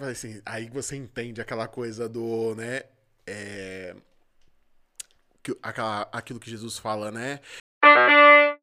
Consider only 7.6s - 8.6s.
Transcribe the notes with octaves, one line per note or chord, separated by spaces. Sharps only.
D4
B2
D4